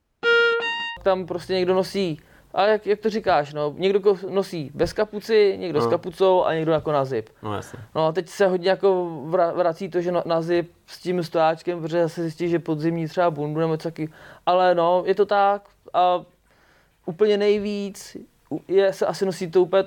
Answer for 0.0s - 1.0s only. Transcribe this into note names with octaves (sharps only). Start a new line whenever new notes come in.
A#4
A#5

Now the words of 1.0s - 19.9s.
tam prostě někdo nosí, a jak, jak to říkáš, no, někdo nosí bez kapuci, někdo no. s kapucou a někdo jako na zip. No jasně. No a teď se hodně jako vrací to, že na zip s tím stojáčkem, protože zase zjistí, že podzimní třeba bundu nebo taky. Ale no, je to tak a úplně nejvíc je, se asi nosí to úplně